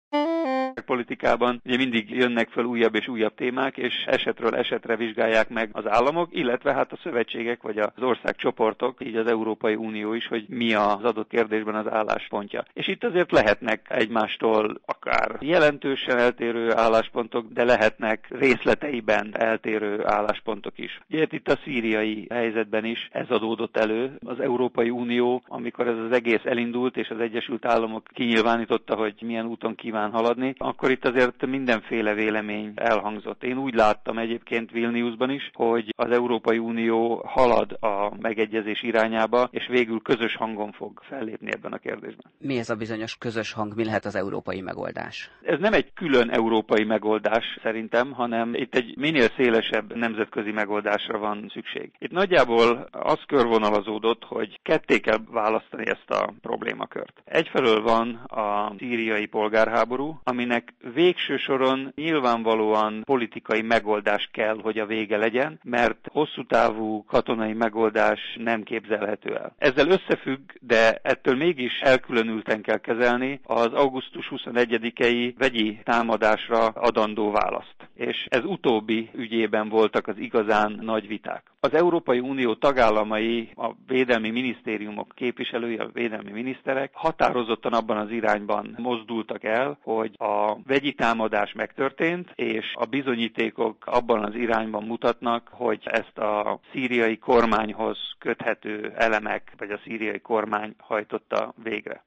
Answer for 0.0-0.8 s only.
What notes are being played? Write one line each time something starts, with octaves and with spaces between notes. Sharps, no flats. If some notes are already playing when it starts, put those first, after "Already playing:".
D4
E4
C4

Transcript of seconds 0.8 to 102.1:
biztonságpolitikában ugye mindig jönnek fel újabb és újabb témák, és esetről esetre vizsgálják meg az államok, illetve hát a szövetségek vagy az országcsoportok, így az Európai Unió is, hogy mi az adott kérdésben az álláspontja. És itt azért lehetnek egymástól akár jelentősen eltérő álláspontok, de lehetnek részleteiben eltérő álláspontok is. Ugye itt a szíriai helyzetben is ez adódott elő. Az Európai Unió, amikor ez az egész elindult, és az Egyesült Államok kinyilvánította, hogy milyen úton kíván haladni, akkor itt azért mindenféle vélemény elhangzott. Én úgy láttam egyébként Vilniusban is, hogy az Európai Unió halad a megegyezés irányába, és végül közös hangon fog fellépni ebben a kérdésben. Mi ez a bizonyos közös hang, mi lehet az európai megoldás? Ez nem egy külön európai megoldás szerintem, hanem itt egy minél szélesebb nemzetközi megoldásra van szükség. Itt nagyjából az körvonalazódott, hogy ketté kell választani ezt a problémakört. Egyfelől van a szíriai polgárháború, aminek végső soron nyilvánvalóan politikai megoldás kell, hogy a vége legyen, mert hosszú távú katonai megoldás nem képzelhető el. Ezzel összefügg, de ettől mégis elkülönülten kell kezelni az augusztus 21-i vegyi támadásra adandó választ. És ez utóbbi ügyében voltak az igazán nagy viták. Az Európai Unió tagállamai, a védelmi minisztériumok képviselői, a védelmi miniszterek határozottan abban az irányban mozdultak el, hogy a vegyi támadás megtörtént, és a bizonyítékok abban az irányban mutatnak, hogy ezt a szíriai kormányhoz köthető elemek, vagy a szíriai kormány hajtotta végre.